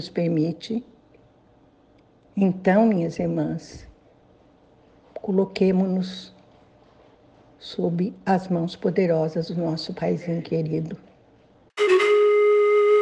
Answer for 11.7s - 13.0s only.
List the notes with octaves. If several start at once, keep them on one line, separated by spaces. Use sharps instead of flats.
G#4
F#4
G#4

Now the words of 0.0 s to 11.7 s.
os permite. Então, minhas irmãs, coloquemos-nos sob as mãos poderosas do nosso Paizinho querido.